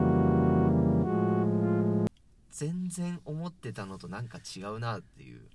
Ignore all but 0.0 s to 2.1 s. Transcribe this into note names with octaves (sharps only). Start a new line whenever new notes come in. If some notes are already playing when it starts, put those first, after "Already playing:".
Already playing: F2 C#3 E3 G3 A#3 F#4
A2 F3 G#3 F#4
F4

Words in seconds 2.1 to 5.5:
全然思ってたのとなんか違うなっていう。